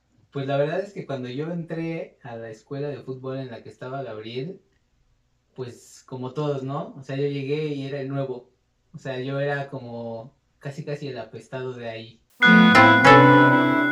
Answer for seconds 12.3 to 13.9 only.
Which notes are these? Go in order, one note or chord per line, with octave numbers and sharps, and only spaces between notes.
F3 A3 B3 F#6 C7
A2 B3 C4 E4 F4
C3 C#4 D4 A4 B4
E4